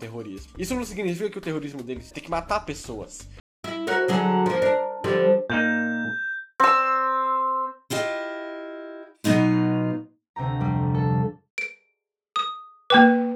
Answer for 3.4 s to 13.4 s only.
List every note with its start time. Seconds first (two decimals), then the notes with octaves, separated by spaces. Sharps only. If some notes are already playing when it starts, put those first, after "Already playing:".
3.64 E4
3.87 F#4 A#4 C#5
4.08 D3 F#3 G#4
4.46 F3 A#3
4.62 D4 A#4
5.04 D3 F3 G3
5.50 A#2 A#3 D#4 G6
6.60 C4 E6
7.90 E4 F4 G4 D#5
9.24 B2 F#3 B3 D#4 F4
10.36 D2 C3 G4 A#5
10.60 F2 G3
10.95 A4
11.58 D7
12.36 D#6
12.90 A#3 B4 G5 D6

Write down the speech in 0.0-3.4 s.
terrorismo. Isso não significa que o terrorismo deles tem que matar pessoas.